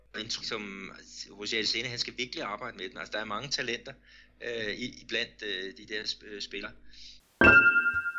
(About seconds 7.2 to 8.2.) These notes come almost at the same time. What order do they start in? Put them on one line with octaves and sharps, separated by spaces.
G6 E7 F6